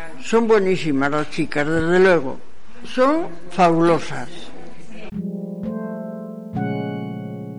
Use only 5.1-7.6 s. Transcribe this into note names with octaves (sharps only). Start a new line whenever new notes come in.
F3 G3 G#3
A3 C5
A#2 C#3 F3 G#3 C#4 F#5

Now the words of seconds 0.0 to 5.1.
Son buenísimas las chicas, desde luego. Son fabulosas.